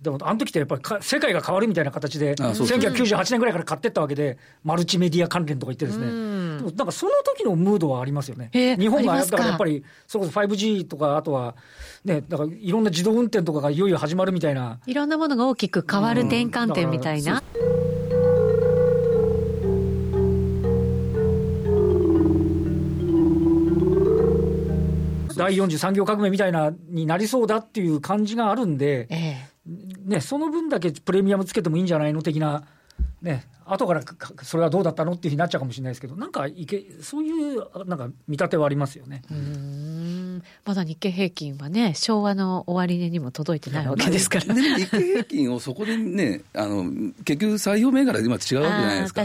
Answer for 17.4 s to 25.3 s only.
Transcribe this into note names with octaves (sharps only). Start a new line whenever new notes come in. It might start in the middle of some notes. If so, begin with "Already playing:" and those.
A#4
G2 D#3 F#3 B4
G2 D#3 F#3 B4
B4
A4
A#4
G2 D#3 F#3 B4
B4
A#4
A#4
E2 B2 F#3 A4
E2 B2 F#3 G4
E2 B2 F#3 G4
E2 B2 F#3 A#4
F2 D3 F#3 A4
F2 D3 F#3 G#4
F#4
F4
E4
F2 D3 F#3 D#4
F2 D3 F#3
F4
E4
D#2 D#3 F#3 D#4
E4
D#2 D#3 F#3 F4
F#4
G4
A4
D#2 D#3 F#3 A#4
D#2 D#3 F#3